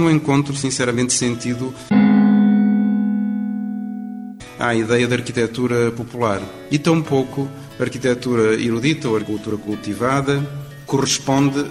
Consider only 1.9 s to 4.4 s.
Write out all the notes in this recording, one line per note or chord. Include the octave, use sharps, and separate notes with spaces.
G#3 B3 C4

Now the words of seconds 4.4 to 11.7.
à ideia da arquitetura popular. E tampouco arquitetura erudita ou arquitetura cultivada, corresponde